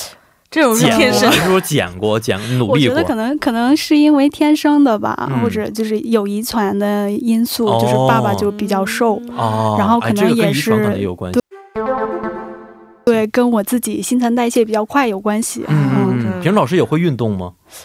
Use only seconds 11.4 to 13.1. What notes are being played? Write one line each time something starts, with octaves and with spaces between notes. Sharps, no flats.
G4
A3 A4
C4 C5
A3 A4
F4
A3 F4
G4